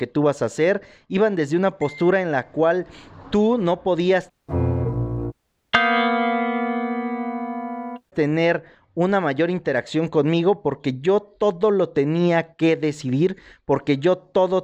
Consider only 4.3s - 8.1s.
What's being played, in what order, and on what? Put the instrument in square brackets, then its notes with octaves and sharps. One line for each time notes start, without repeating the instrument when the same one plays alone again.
[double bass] F2 B2
A#1
[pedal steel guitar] A#3 B3 F5 D#6 G6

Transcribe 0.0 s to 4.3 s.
que tú vas a hacer, iban desde una postura en la cual tú no podías